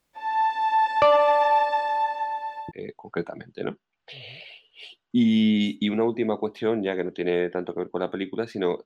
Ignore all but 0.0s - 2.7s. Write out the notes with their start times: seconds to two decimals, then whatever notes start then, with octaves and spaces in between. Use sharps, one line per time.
0.18 A5
1.02 D5